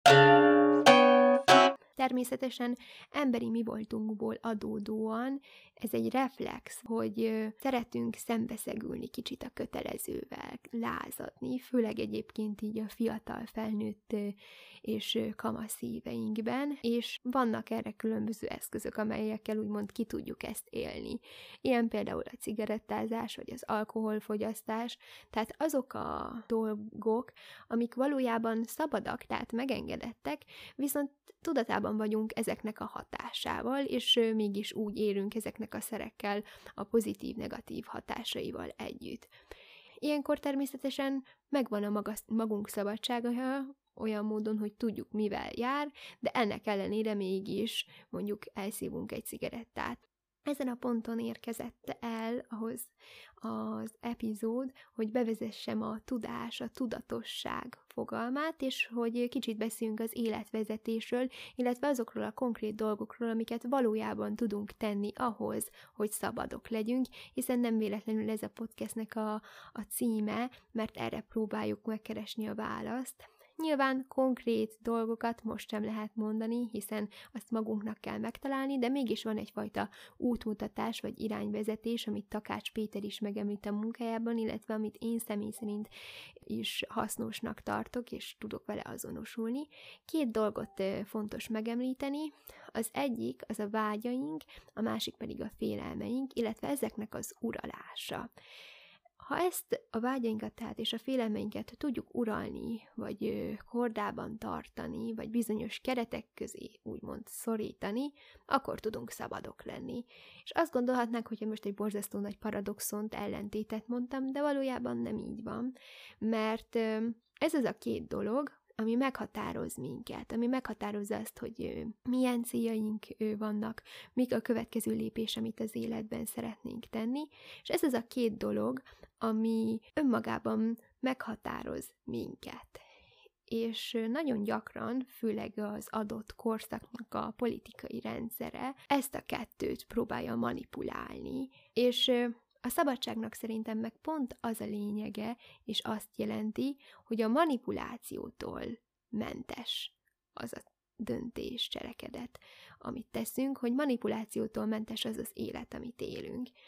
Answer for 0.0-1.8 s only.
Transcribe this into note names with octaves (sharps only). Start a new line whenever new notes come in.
C#3 D4 F5
B3 C#5 G5
C4 C#4 E4 F#4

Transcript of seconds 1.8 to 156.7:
Természetesen emberi mi voltunkból adódóan ez egy reflex, hogy szeretünk szembeszegülni kicsit a kötelezővel, lázadni, főleg egyébként így a fiatal felnőtt és kamasz éveinkben, és vannak erre különböző eszközök, amelyekkel úgymond ki tudjuk ezt élni. Ilyen például a cigarettázás, vagy az alkoholfogyasztás, tehát azok a dolgok, amik valójában szabadak, tehát megengedettek, viszont tudatában tisztában vagyunk ezeknek a hatásával, és mégis úgy érünk ezeknek a szerekkel a pozitív-negatív hatásaival együtt. Ilyenkor természetesen megvan a maga, magunk szabadsága, olyan módon, hogy tudjuk, mivel jár, de ennek ellenére mégis mondjuk elszívunk egy cigarettát. Ezen a ponton érkezett el ahhoz az epizód, hogy bevezessem a tudás, a tudatosság fogalmát, és hogy kicsit beszéljünk az életvezetésről, illetve azokról a konkrét dolgokról, amiket valójában tudunk tenni ahhoz, hogy szabadok legyünk, hiszen nem véletlenül ez a podcastnek a, a címe, mert erre próbáljuk megkeresni a választ. Nyilván konkrét dolgokat most sem lehet mondani, hiszen azt magunknak kell megtalálni, de mégis van egyfajta útmutatás vagy irányvezetés, amit Takács Péter is megemlít a munkájában, illetve amit én személy szerint is hasznosnak tartok, és tudok vele azonosulni. Két dolgot fontos megemlíteni. Az egyik az a vágyaink, a másik pedig a félelmeink, illetve ezeknek az uralása. Ha ezt a vágyainkat tehát és a félelmeinket tudjuk uralni, vagy kordában tartani, vagy bizonyos keretek közé úgymond szorítani, akkor tudunk szabadok lenni. És azt gondolhatnák, hogy most egy borzasztó nagy paradoxont, ellentétet mondtam, de valójában nem így van, mert ez az a két dolog, ami meghatároz minket, ami meghatározza azt, hogy milyen céljaink vannak, mik a következő lépés, amit az életben szeretnénk tenni, és ez az a két dolog, ami önmagában meghatároz minket. És nagyon gyakran, főleg az adott korszaknak a politikai rendszere ezt a kettőt próbálja manipulálni, és a szabadságnak szerintem meg pont az a lényege, és azt jelenti, hogy a manipulációtól mentes az a döntés, cselekedet, amit teszünk, hogy manipulációtól mentes az az élet, amit élünk.